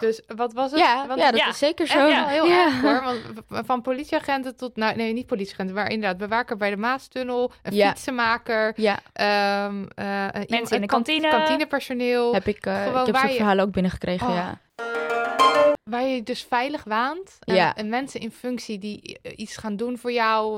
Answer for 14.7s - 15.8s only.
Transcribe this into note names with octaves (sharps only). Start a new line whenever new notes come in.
A#3
D#3
A#3
C3
D#3 C6
D4